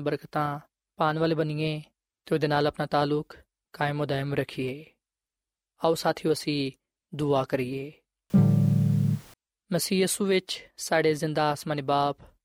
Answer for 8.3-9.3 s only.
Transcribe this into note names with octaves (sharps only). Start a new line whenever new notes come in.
A2 D3 F3 G3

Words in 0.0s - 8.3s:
ਬਰਕਤਾਂ ਪਾਣ ਵਾਲੇ ਬਣੀਏ ਤੇ ਉਹਦੇ ਨਾਲ ਆਪਣਾ ਤਾਲੁਕ ਕਾਇਮ ਉਦਾਇਮ ਰੱਖੀਏ। ਆਓ ਸਾਥੀਓ, ਅਸੀਂ ਦੁਆ ਕਰੀਏ।